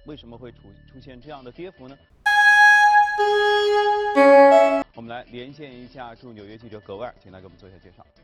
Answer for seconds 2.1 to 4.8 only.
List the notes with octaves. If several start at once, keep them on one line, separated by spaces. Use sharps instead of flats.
G#5
G#4
C#4
E5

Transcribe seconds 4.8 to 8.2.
我们来连线一下驻纽约记者葛威尔，请他给我们做一下介绍。